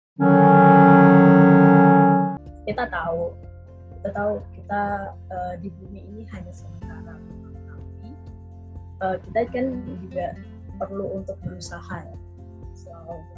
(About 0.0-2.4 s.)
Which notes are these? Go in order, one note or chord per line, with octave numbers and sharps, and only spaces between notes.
D3 D#3 F#3 C#4